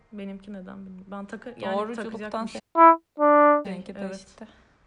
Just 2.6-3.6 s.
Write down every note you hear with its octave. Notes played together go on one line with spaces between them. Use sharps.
E4
D4